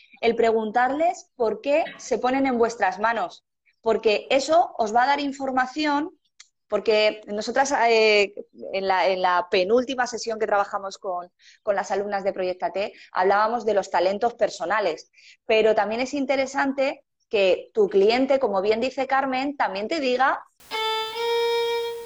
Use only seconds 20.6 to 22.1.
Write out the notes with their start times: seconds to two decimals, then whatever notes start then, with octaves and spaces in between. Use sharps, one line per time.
20.71 A4
21.14 A#4